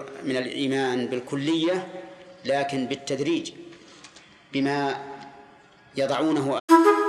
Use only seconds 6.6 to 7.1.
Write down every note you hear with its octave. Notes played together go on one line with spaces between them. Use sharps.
E4
G#4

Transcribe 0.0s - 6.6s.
من الإيمان بالكلية لكن بالتدريج بما يضعونه